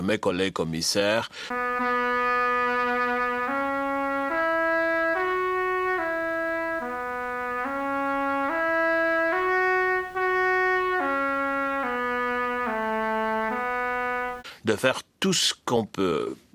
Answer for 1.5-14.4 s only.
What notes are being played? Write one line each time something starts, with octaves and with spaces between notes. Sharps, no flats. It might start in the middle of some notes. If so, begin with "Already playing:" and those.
Already playing: B3
B3
C#4
E4
F#4
E4
B3
C#4
E4
F#4
F#4
C#4
B3
A3
B3